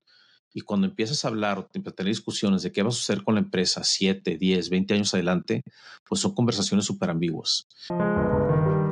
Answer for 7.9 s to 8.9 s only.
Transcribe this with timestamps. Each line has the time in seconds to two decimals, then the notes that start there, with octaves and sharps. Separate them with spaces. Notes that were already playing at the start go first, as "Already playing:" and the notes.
Already playing: F3 D#5
8.00 G#3
8.16 G1
8.33 G2
8.49 D#3
8.66 G3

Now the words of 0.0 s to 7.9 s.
Y cuando empiezas a hablar o a tener discusiones de qué va a suceder con la empresa 7, 10, 20 años adelante, pues son conversaciones súper ambiguas.